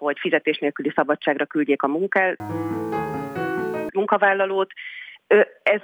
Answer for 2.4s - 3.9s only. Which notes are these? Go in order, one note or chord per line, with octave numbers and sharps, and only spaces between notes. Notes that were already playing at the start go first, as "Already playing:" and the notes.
Already playing: G#2
E3
A3
D#2 G#4
C#3
E3 F#4
A3
D#4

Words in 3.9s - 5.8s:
munkavállalót, ez